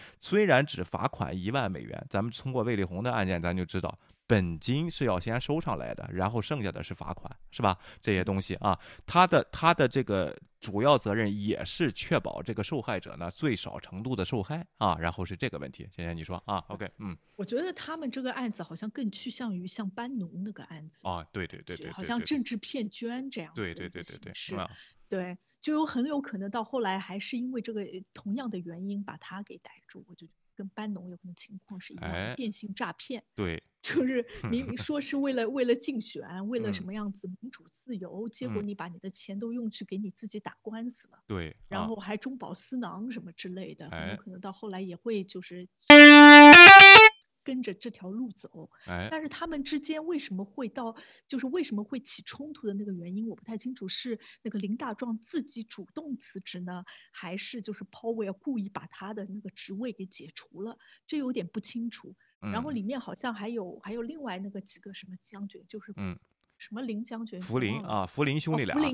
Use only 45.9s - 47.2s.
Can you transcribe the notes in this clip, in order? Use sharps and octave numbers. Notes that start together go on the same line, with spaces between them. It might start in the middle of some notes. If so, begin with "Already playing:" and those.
Already playing: D4
F4
G4
G4
A4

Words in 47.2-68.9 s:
跟着这条路走。哎，但是他们之间为什么会到，就是为什么会起冲突的那个原因，我不太清楚，是那个林大壮自己主动辞职呢，还是就是 Powell 故意把他的那个职位给解除了？这有点不清楚。然后里面好像还有还有另外那个几个什么将军，就是嗯。什么林将军？福林啊，福林兄弟俩